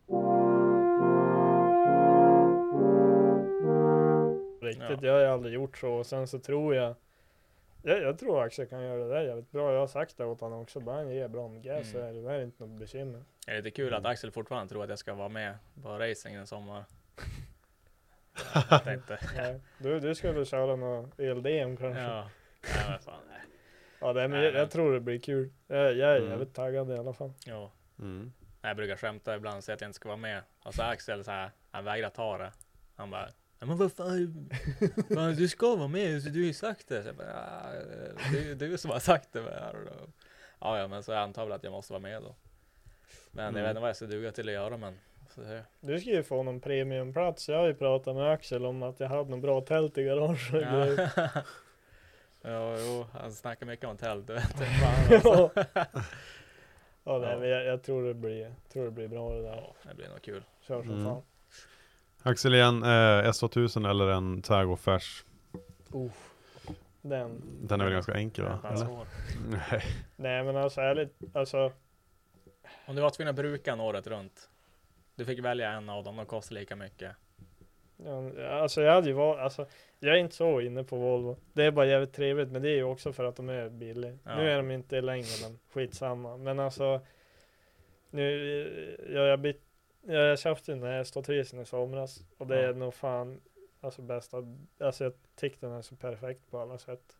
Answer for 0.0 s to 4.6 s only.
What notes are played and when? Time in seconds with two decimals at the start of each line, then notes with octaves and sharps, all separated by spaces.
0.11 C3 G3 A#3 F4
0.99 C3 F3 A#3
1.86 C#3 F3 A#3
2.74 C#3 G3 A#3 G4
3.61 D#3 A#3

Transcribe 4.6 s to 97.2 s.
riktigt Ja. Jag har ju aldrig gjort så och sen så tror jag jag, jag tror Axel kan göra det där jävligt bra. Jag har sagt det åt honom också. Bara han ger bra gas så Mm. är det där är inte något bekymmer. Det är lite kul att Axel fortfarande tror att jag ska vara med på racing en sommar. Jag tänkte. Nej, du, du ska väl köra något ELDM kanske? Ja. Nej men fan. nej. Ja, nej, men Nej, jag, jag tror det blir kul. Jag, jag är Mm. jävligt taggad i alla fall. Jo. Mm. Jag brukar skämta ibland och säga att jag inte ska vara med. Och så Axel så här, han vägrar ta det. Han bara Ja, men vad fan, fan, du ska vara med, du har ju sagt det. Så jag bara, "Ja, det är du som har sagt det. Men, I don't know." ja, ja, men så jag antar väl att jag måste vara med då. Men Mm. jag vet inte vad jag ska duga till att göra, men Du ska ju få någon premiumplats. Jag har ju pratat med Axel om att jag hade någon bra tält i garaget ja. ja, jo, han snackar mycket om tält, du vet. Fan, alltså. Ja, nej, Ja. men jag, jag tror, det blir, tror det blir bra det där. Ja, det blir nog kul. Kör som Mm. fan. Axel igen, eh, S2000 eller en Tago Färs? Den. Den är väl ganska enkel va? Eller? Nej. Nej men alltså ärligt, alltså. Om du var tvungen att bruka den året runt. Du fick välja en av dem, de kostar lika mycket. Ja, alltså jag hade ju varit, alltså jag är inte så inne på Volvo. Det är bara jävligt trevligt, men det är ju också för att de är billiga. Ja. Nu är de inte längre, men skitsamma. Men alltså, nu, jag, jag, byt, jag, jag köpte den här ståtrisen i somras och det Ja. är nog fan, alltså bästa, alltså jag tyckte den är så perfekt på alla sätt.